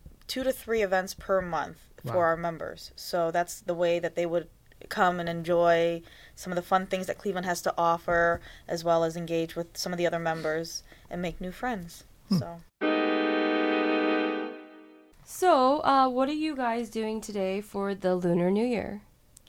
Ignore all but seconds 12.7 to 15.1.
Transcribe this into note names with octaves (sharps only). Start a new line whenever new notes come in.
G#3 A3 B3 D#4 G4